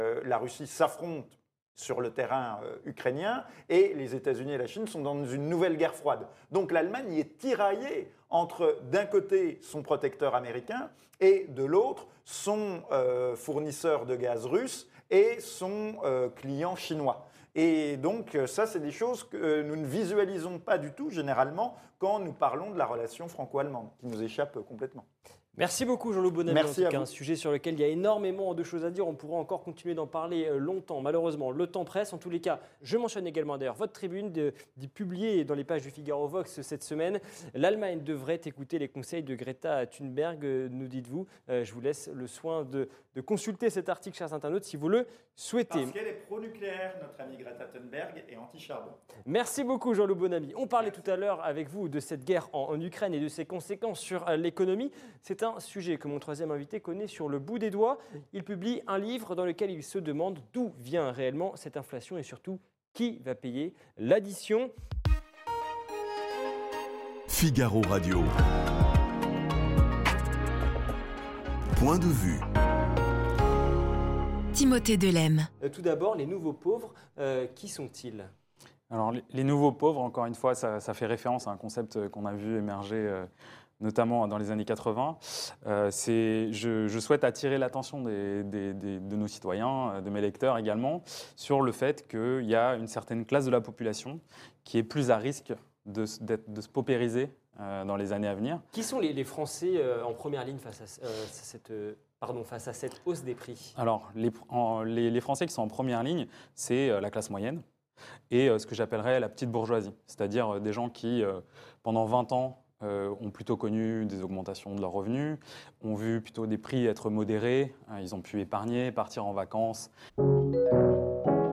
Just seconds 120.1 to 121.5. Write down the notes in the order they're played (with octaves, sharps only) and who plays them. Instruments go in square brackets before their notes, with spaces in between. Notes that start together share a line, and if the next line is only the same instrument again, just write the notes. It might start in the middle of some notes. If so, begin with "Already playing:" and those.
[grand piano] C#2 C#3 F#3 C#4 G#4
[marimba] B4
D#5
[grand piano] E2 B2 F#3 [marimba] C#5
[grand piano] E3 G#3 C#4 E4 [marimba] F#5